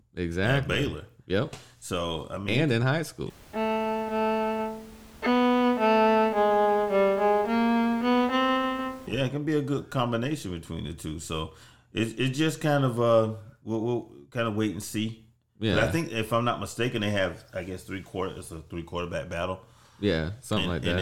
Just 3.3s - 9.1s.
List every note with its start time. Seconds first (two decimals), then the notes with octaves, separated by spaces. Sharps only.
3.55 A3
4.10 A3
5.23 B3
5.79 A3
6.35 G#3
6.91 G3
7.19 G#3
7.47 A#3
8.04 B3
8.31 C4